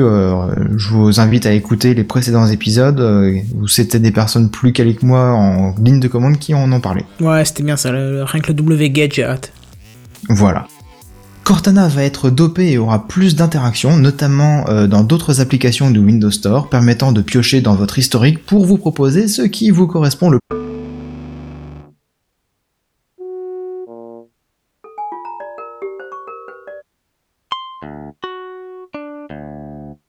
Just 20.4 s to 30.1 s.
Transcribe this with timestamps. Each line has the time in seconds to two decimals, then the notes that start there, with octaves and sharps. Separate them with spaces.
20.51 D2 B3 A4
23.20 F#4
23.87 A#2
24.84 A4
24.98 G#5
25.12 F4
25.25 A#5
25.40 D5
25.58 A#4
25.82 G4
26.00 C5
26.12 C#6
26.27 A#4
26.48 B4
26.67 D5
27.52 C6
27.83 D2
28.24 F#4
28.94 D4
29.30 D2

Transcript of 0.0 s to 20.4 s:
euh, je vous invite à écouter les précédents épisodes euh, où c'était des personnes plus calées que moi en ligne de commande qui en ont parlé. Ouais, c'était bien ça, le- rien que le hâte. Voilà. Cortana va être dopé et aura plus d'interactions, notamment euh, dans d'autres applications de Windows Store, permettant de piocher dans votre historique pour vous proposer ce qui vous correspond le